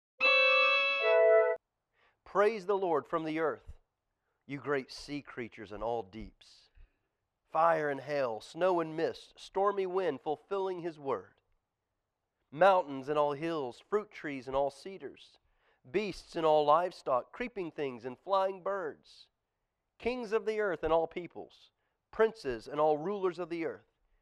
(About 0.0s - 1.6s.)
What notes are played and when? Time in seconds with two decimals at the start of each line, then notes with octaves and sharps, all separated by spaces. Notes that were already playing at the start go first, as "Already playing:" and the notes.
0.21 C5 C#5 D6 E6
1.00 A4 B4 E5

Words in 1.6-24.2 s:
Praise the Lord from the earth, you great sea creatures and all deeps, fire and hail, snow and mist, stormy wind, fulfilling his word, mountains and all hills, fruit trees and all cedars beasts and all livestock, creeping things and flying birds, kings of the earth and all peoples, princes and all rulers of the earth,